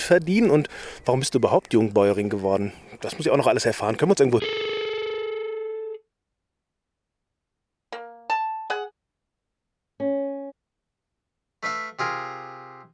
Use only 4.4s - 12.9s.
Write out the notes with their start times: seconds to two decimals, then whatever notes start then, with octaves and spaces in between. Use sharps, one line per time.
4.42 G#4 A4
7.92 A#3
8.30 A5
8.70 G#4 F#5
10.00 C#4
11.63 A3 B4 E5 F5
11.99 C3 F4 G#4 A#4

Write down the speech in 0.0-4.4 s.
verdienen? Und warum bist du überhaupt Jungbäuerin geworden? Das muss ich auch noch alles erfahren. Können wir uns irgendwo